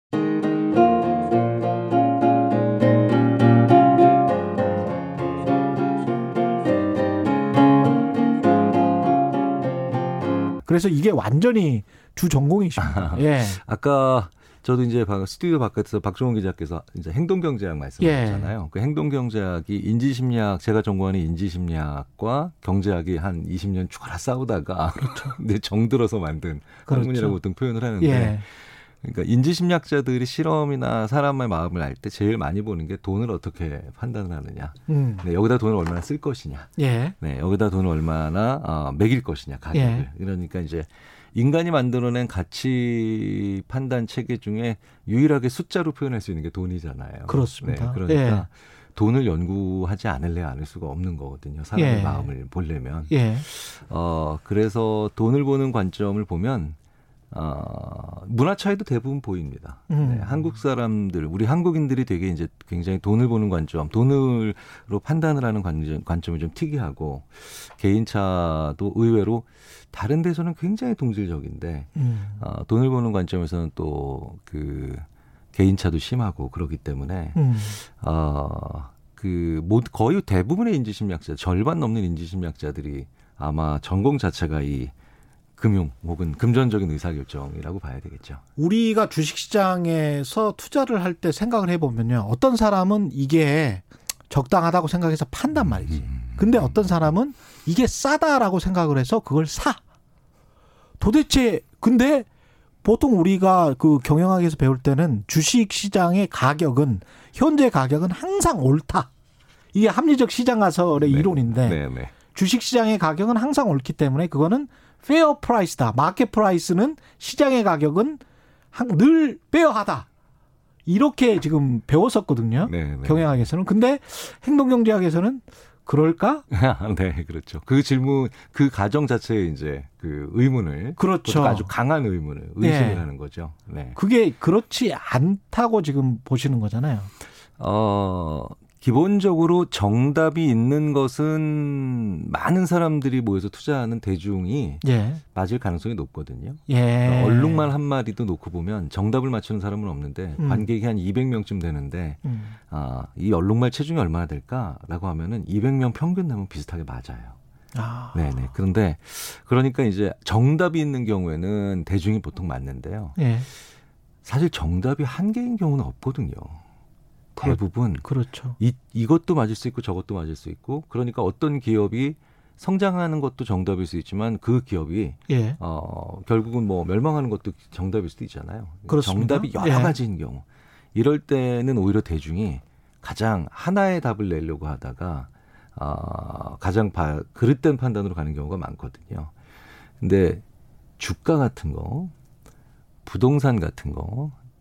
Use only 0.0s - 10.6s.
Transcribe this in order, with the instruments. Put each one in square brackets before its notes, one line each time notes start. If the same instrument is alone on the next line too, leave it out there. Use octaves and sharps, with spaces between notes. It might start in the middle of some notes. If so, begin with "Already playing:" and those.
[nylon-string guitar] D#3 G#3 D#4
D#3 G#3 D#4
F2 D#3 A#3 F4
F2 D#3 A#3 F4
A#2 F3 A#3 F4
A#2 F3 A#3 F4
A#2 G#3 C#4 F4
A#2 G#3 C#4 F4
A#2 G#3 C4 D#4
A#2 G#3 C4 D#4
A#2 G3 C#4
A#2 G3 C#4
C3 G3 C#4 F4
C3 G3 C#4 F4
G2 F3 G#3 C4
G2 F3 G#3 C4
F2 C#3 F3
F2 C#3 F3
C#3 G3 C#4 F4
C#3 G3 C#4 F4
C3 F3 A#3 F4
C3 F3 A#3 F4
G2 G3 C4 D#4
G2 G3 C4 D#4
C#3 G#3 C#4
C#3 G#3 C#4
D#3 A#3 C#4
D#3 A#3 C#4
G#2 F3 G#3 C#4 F4
G#2 F3 G#3 C#4 F4
C#3 G3 C#4 F4
C#3 G3 C#4 F4
C3 F3 C4
C3 F3 C4
G#2 F3 G#3 C#4